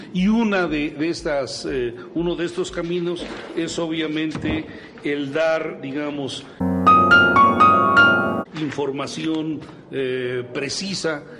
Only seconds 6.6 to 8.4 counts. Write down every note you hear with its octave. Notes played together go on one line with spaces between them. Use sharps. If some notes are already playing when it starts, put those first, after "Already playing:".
Already playing: F#2 C4
D#6
F6
C#6
D#6
F6